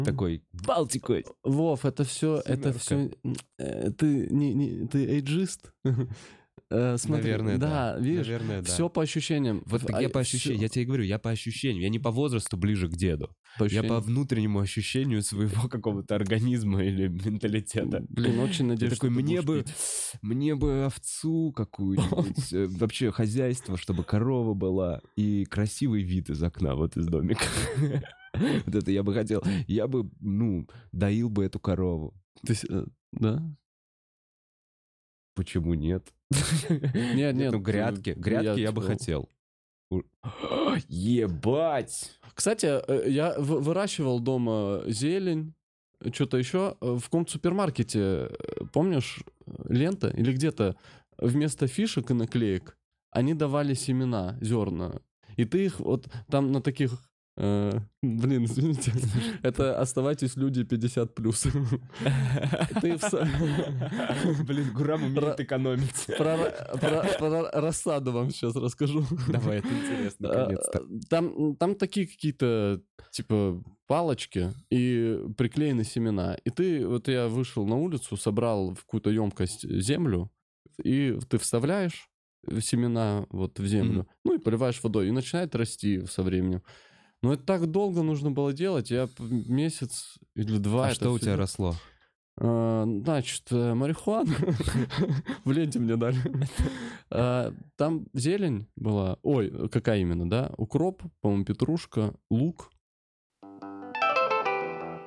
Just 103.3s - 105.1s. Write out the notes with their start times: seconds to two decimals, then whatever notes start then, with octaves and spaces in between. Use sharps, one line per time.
103.43 G2
103.62 G2
103.82 B3
103.95 A5
104.02 D3 E5 G5
104.09 D5
104.16 C5 E5
104.21 D2
104.30 A4 C5
104.40 D2
104.45 G4 B4
104.61 E2
104.81 E2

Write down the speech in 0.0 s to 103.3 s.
такой Балтикой. Вов, это все, это все, э, ты не, не ты эйджист. Э, смотри, Наверное, да. да. Видишь, Наверное, да. Все по ощущениям. Вот а, я по ощущениям, я тебе говорю, я по ощущениям, я не по возрасту ближе к деду. По я по внутреннему ощущению своего какого-то организма или менталитета. Блин, очень надеюсь, такой, мне бы, пить. мне бы овцу какую-нибудь, э, вообще хозяйство, чтобы корова была и красивый вид из окна, вот из домика. Вот это я бы хотел. Я бы, ну, доил бы эту корову. То есть, э, да? Почему нет? Нет, нет. Ну, грядки. Грядки я бы хотел. Ебать! Кстати, э, я выращивал дома зелень, что-то еще. В каком супермаркете, э, помнишь, лента или где-то вместо фишек и наклеек они давали семена, зерна. И ты их вот там на таких Э, блин, извините. Это оставайтесь люди 50 плюс. Ты Блин, Гурам умеет экономить. Про рассаду вам сейчас расскажу. Давай, это интересно, наконец-то. Там, там такие какие-то, типа, палочки и приклеены семена. И ты, вот я вышел на улицу, собрал в какую-то емкость землю, и ты вставляешь семена вот в землю, ну и поливаешь водой, и начинает расти со временем. Но это так долго нужно было делать. Я месяц или два... А что у тебя росло? А, значит, э, марихуана. В ленте мне дали. А, там зелень была. Ой, какая именно, да? Укроп, по-моему, петрушка, лук.